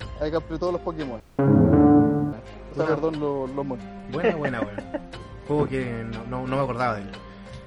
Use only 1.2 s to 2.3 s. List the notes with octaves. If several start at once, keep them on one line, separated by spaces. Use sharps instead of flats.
C#3
G#2
E2
A2
D3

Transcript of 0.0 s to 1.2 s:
Ahí capturé todos los Pokémon.